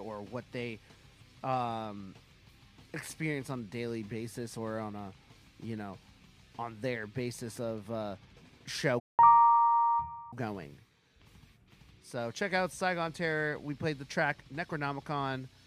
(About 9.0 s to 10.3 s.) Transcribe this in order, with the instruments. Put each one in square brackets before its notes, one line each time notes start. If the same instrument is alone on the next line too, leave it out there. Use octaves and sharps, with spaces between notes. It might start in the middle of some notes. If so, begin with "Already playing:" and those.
[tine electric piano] A#5 D6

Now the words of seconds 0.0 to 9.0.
or what they um, experience on a daily basis or on a you know on their basis of uh, show